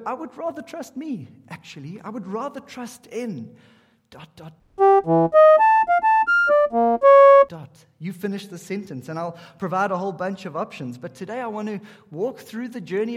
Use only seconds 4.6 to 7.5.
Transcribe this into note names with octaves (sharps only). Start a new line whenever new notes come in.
G4
E3
D#5
A5
F5
A5
F6
D5
A#3
C#5